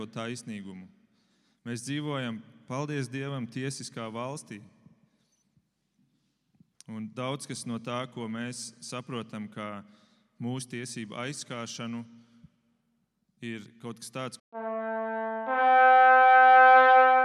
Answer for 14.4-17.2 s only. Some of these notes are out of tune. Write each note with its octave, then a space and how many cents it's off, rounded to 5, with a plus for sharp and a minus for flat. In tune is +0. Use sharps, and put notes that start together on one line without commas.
A3 +20
C4 -25